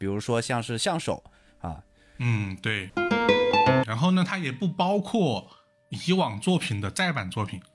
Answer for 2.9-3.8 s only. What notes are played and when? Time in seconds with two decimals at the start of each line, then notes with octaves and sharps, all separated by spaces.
2.97 F4
3.11 A#3
3.29 B4
3.53 A5
3.66 C3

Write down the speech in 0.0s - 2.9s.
比如说像是相手啊，嗯，对。